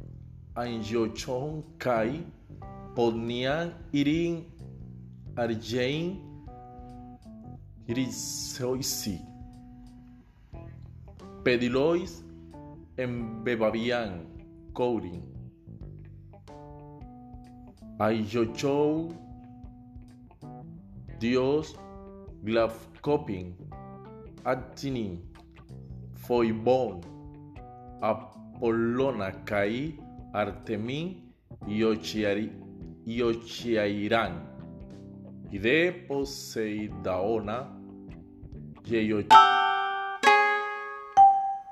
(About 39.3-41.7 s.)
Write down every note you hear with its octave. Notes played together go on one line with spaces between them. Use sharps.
G4 F#5 A5 E6
G#4 C#5
G5